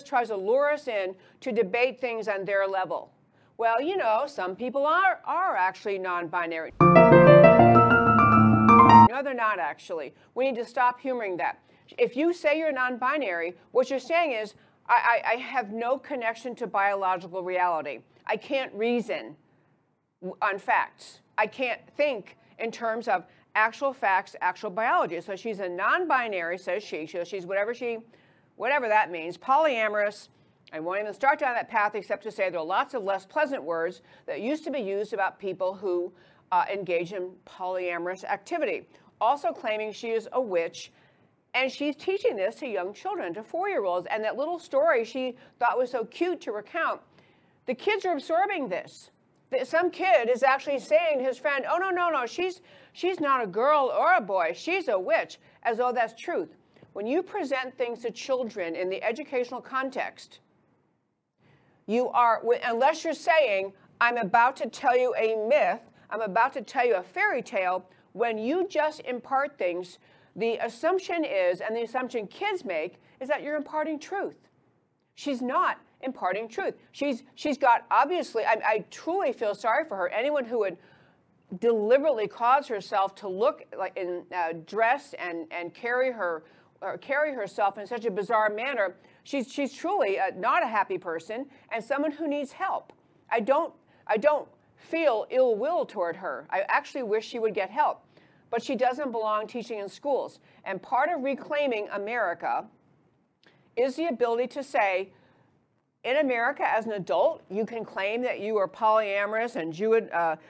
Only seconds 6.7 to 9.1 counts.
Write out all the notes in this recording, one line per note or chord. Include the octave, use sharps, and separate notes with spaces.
F3 D6
A#3 E5
F3 C5
F3 D5
A#3 E5
A#2 F5
A#3 E6
A#3 F6
A2 E6
A2 D6
A2 E6
A2
A#3 D6
C6
A2 A#5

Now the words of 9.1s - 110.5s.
No, they're not actually. We need to stop humoring that. If you say you're non binary, what you're saying is, I, I, I have no connection to biological reality. I can't reason on facts. I can't think in terms of actual facts, actual biology. So she's a non-binary, says she. So she's whatever she, whatever that means, polyamorous. I won't even start down that path except to say there are lots of less pleasant words that used to be used about people who uh, engage in polyamorous activity. Also claiming she is a witch, and she's teaching this to young children, to four-year-olds. And that little story she thought was so cute to recount, the kids are absorbing this some kid is actually saying to his friend, "Oh no, no, no, she's she's not a girl or a boy. She's a witch," as though that's truth. When you present things to children in the educational context, you are unless you're saying, "I'm about to tell you a myth. I'm about to tell you a fairy tale." When you just impart things, the assumption is, and the assumption kids make, is that you're imparting truth. She's not imparting truth. She's she's got obviously. I, I truly feel sorry for her. Anyone who would deliberately cause herself to look like in uh, dress and and carry her or carry herself in such a bizarre manner. She's she's truly uh, not a happy person and someone who needs help. I don't I don't feel ill will toward her. I actually wish she would get help, but she doesn't belong teaching in schools. And part of reclaiming America is the ability to say in America, as an adult, you can claim that you are polyamorous and Jew- uh,